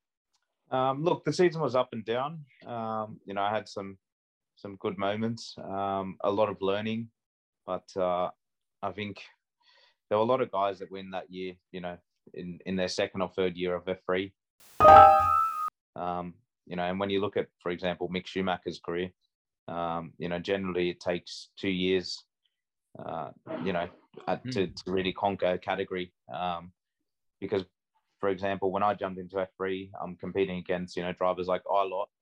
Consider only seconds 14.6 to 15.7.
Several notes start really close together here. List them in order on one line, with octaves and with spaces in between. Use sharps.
D#6 D#5 G5 G#5 E6